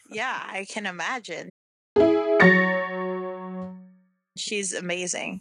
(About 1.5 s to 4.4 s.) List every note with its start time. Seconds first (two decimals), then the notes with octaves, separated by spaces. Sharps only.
1.96 E4 G#4
2.40 F#3 C#5 A6 A#6 C#7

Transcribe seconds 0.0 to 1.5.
Yeah. I can imagine.